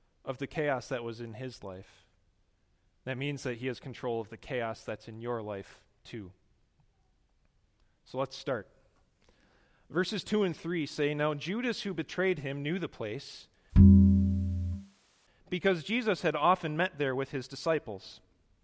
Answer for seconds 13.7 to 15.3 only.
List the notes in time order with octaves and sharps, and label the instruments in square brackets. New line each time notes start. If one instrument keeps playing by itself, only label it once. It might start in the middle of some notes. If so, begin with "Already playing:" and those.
[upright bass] F2 G3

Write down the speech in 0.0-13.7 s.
of the chaos that was in his life. That means that he has control of the chaos that's in your life, too. So let's start. Verses 2 and 3 say Now Judas, who betrayed him, knew the place,